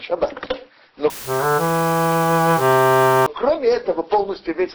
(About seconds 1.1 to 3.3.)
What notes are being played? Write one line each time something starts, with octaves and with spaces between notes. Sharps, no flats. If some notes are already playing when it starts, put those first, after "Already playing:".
C3
D3
E3
C3